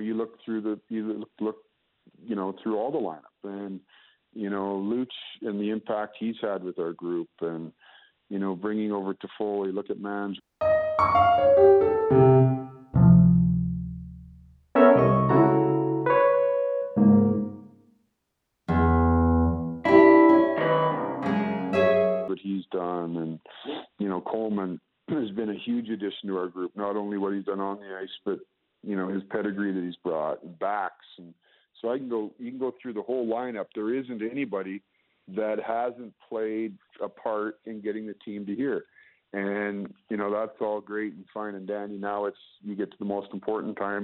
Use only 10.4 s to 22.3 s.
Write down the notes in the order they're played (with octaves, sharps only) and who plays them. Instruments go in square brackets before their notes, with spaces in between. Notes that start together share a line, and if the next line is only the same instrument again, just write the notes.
[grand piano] D#5
C#6
F5
C#5
G4
A4
C3
[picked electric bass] D1 C3 F3
[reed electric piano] B3 C#4 A4 A#4 C#5 E5
C2 D#5 C#6
C#2 C#3 E4 F#4 A4 A#5
B4 C#5
C#2 G#2 A#3
[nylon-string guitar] E2
[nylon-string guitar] D4 G4 [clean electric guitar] E4
[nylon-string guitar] C#4
[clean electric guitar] D#3 B4
C2 G2
[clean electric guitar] F#2 [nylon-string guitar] C#3 G#3
[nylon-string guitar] G#4 C#5 E5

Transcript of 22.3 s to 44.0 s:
what he's done, and you know Coleman has been a huge addition to our group. Not only what he's done on the ice, but you know his pedigree that he's brought, and backs, and so I can go. You can go through the whole lineup. There isn't anybody that hasn't played a part in getting the team to here. And you know that's all great and fine and dandy. Now it's you get to the most important time,